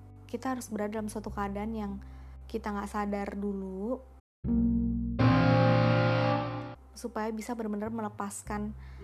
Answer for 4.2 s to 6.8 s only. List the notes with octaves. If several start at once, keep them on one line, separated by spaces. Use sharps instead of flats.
B1 A#3
A#1 A#2 E3 C4 D4 C5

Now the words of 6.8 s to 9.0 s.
supaya bisa benar-benar melepaskan